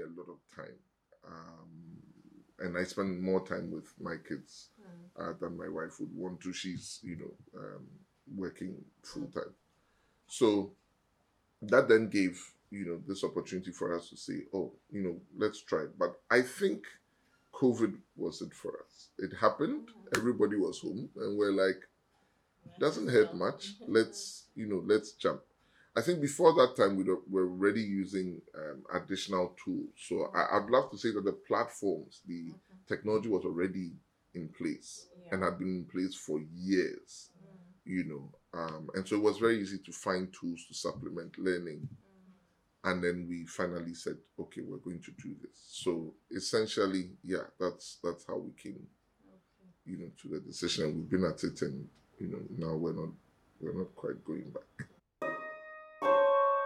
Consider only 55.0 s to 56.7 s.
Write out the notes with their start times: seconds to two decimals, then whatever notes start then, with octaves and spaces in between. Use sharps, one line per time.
55.22 D#5
56.02 C5 C#5 A5 C#6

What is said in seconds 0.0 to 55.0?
a lot of time. Um, and I spend more time with my kids hmm. uh, than my wife would want to. She's, you know, um, working full time. So that then gave, you know, this opportunity for us to say, oh, you know, let's try it. But I think COVID was it for us. It happened, everybody was home, and we're like, doesn't hurt much. Let's, you know, let's jump. I think before that time we were already using um, additional tools. So I, would love to say that the platforms, the mm-hmm. technology was already in place yeah. and had been in place for years. Mm. You know, um, and so it was very easy to find tools to supplement learning. Mm. And then we finally said, okay, we're going to do this. So essentially, yeah, that's that's how we came, okay. you know, to the decision. We've been at it, and you know, now we're not we're not quite going back.